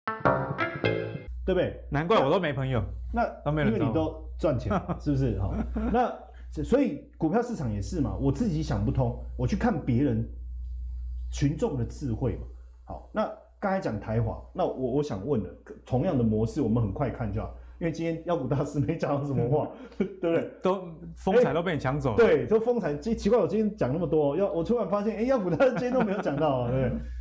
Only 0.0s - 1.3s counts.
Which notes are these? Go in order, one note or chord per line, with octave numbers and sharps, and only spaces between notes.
A3
C2 C#3 F#3 G3
C4 E4 F4
A1 C5 G#5